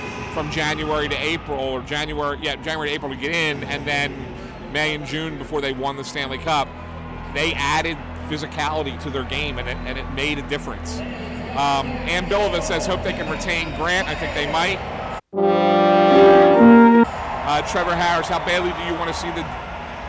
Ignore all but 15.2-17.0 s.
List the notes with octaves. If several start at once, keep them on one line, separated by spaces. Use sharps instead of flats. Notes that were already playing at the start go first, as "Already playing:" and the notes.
G2 F3 G3
C#4 G4
A#3 A#4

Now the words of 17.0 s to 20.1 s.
Uh, Trevor Harris, how badly do you want to see the